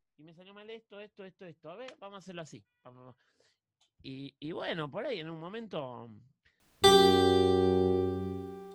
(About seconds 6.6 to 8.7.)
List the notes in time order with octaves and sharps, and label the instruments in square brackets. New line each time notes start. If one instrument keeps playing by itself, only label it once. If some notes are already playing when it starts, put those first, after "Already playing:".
[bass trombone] F#2 [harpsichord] G4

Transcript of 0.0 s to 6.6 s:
y me salió mal esto, esto, esto, esto. A ver, vamos a hacerlo así. Y, y bueno, por ahí en un momento